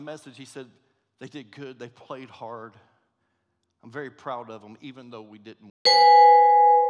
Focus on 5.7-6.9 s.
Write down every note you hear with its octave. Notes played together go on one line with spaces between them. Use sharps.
B4 C5 G#5